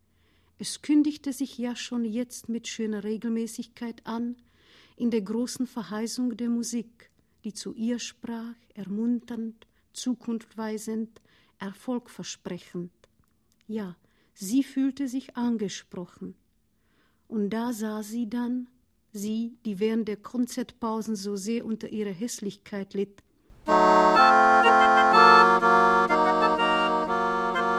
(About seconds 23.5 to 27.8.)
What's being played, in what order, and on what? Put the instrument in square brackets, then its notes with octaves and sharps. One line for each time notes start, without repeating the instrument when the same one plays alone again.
[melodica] F#3 A3 D#4
A3 C4 F4 A4 A5
A3 C4 F4 A#4 A#5
C5 C6
C5 C6
F#3 A#3 F4 A4 A5
F#3 A#3 F4
F#3 A#3 D#4 F4 F5
F#4 F#5
A4 A5
F#3 A#3 D#4 A#4 A#5
F#3 A#3 F4
F#3 A#3 F4 C5 C6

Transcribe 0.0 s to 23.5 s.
Es kündigte sich ja schon jetzt mit schöner Regelmäßigkeit an, in der großen Verheißung der Musik, die zu ihr sprach, ermunternd, zukunftweisend, erfolgversprechend. Ja, sie fühlte sich angesprochen. Und da sah sie dann, sie, die während der Konzertpausen so sehr unter ihrer Hässlichkeit litt,